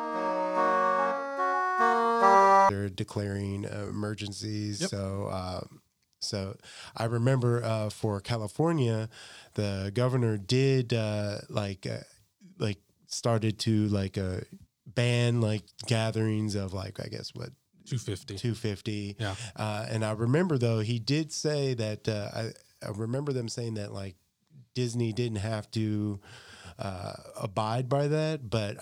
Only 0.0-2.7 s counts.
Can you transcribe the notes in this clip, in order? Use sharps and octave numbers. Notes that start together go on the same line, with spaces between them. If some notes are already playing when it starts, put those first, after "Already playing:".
Already playing: A#3 D#4
F#3
A#3 F#4
C#4
F#4
A#3
G3 G4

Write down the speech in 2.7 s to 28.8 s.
are declaring uh, emergencies. Yep. So, uh, so I remember uh, for California, the governor did uh, like uh, like started to like uh, ban like gatherings of like I guess what 250. 250. Yeah. Uh, and I remember though he did say that uh, I, I remember them saying that like Disney didn't have to uh, abide by that, but